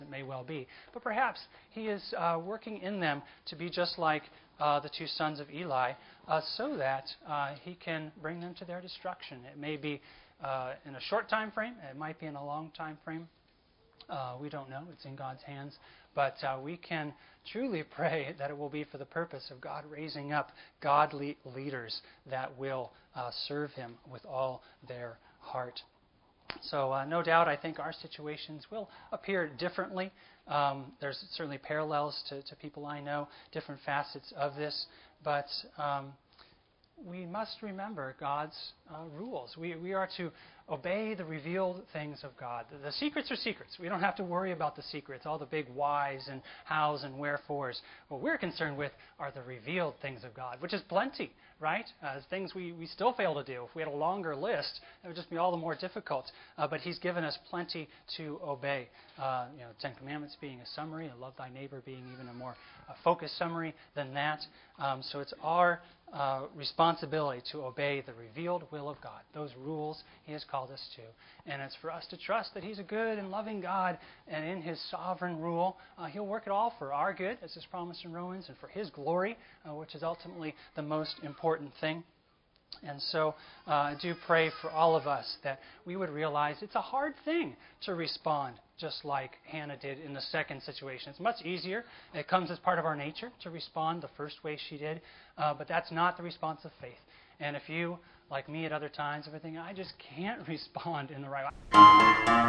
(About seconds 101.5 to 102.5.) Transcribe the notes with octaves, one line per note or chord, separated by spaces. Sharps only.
G#2 C6
A2
A#2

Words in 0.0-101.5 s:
It may well be. But perhaps He is uh, working in them to be just like uh, the two sons of Eli, uh, so that He can bring them to their destruction. It may be uh, in a short time frame. It might be in a long time frame. Uh, we don't know. It's in God's hands. But uh, we can truly pray that it will be for the purpose of God raising up godly leaders that will uh, serve Him with all their heart. So, uh, no doubt, I think our situations will appear differently. Um, there's certainly parallels to, to, people I know, different facets of this. But um, we must remember God's uh, rules. We, we are to obey the revealed things of God. The, the, secrets are secrets. We don't have to worry about the secrets, all the big whys and hows and wherefores. What we're concerned with are the revealed things of God, which is plenty, right? Uh, things we, we still fail to do. If we had a longer list, it would just be all the more difficult. Uh, but He's given us plenty to obey. Uh, you know, Ten Commandments being a summary, and love thy neighbor being even a more uh, focused summary than that. Um, so it's our uh, responsibility to obey the revealed will of God, those rules He has called us to. And it's for us to trust that He's a good and loving God, and in His sovereign rule, uh, He'll work it all for our good, as is promised in Romans, and for His glory, uh, which is ultimately the most important thing. And so uh, I do pray for all of us that we would realize it's a hard thing to respond just like Hannah did in the second situation. It's much easier. It comes as part of our nature to respond the first way she did, uh, but that's not the response of faith. And if you, like me at other times, everything, I just can't respond in the right way.